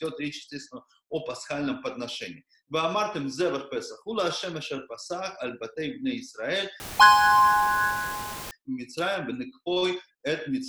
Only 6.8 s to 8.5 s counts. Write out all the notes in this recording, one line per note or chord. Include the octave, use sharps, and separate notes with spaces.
G#5 C6 F#6 G#6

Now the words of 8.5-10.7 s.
ממצרים ונקפוי את